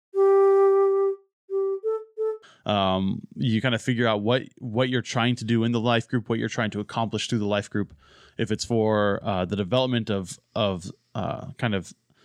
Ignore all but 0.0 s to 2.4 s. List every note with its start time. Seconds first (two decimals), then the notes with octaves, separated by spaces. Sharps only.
0.15 G4
1.50 G4
1.84 A4
2.18 A4